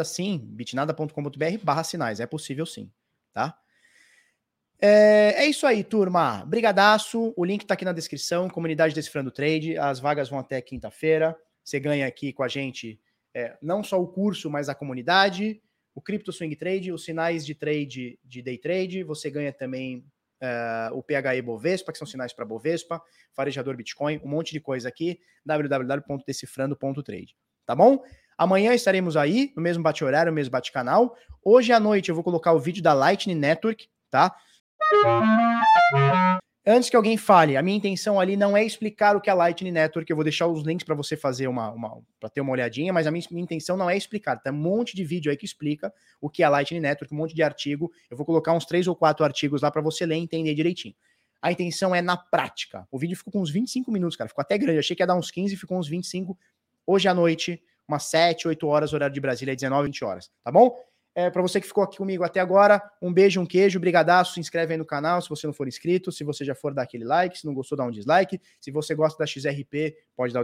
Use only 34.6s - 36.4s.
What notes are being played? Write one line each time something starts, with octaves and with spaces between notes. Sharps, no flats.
D#5
G#4
A#2
A3
A#3
A5
F5
C#3
F#3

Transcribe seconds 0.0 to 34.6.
Sim, bitnada.com.br barra sinais. É possível sim, tá? É, é, isso aí, turma. Brigadaço. O link tá aqui na descrição. Comunidade Decifrando Trade. As vagas vão até quinta-feira. Você ganha aqui com a gente é, não só o curso, mas a comunidade, o Crypto Swing Trade, os sinais de trade de day trade. Você ganha também é, o PHE Bovespa, que são sinais para Bovespa, farejador Bitcoin, um monte de coisa aqui. www.decifrando.trade. Tá bom? Amanhã estaremos aí, no mesmo bate-horário, no mesmo bate-canal. Hoje à noite eu vou colocar o vídeo da Lightning Network, tá?